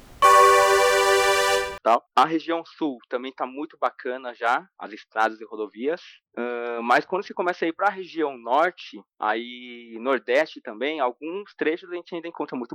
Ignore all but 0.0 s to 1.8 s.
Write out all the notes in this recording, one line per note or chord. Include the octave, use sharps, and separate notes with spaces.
G4 B4 D5 C#6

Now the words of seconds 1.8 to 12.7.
e tal. A região sul também está muito bacana já, as estradas e rodovias. Uh, mas quando você começa a ir para a região norte, aí nordeste também, alguns trechos a gente ainda encontra muito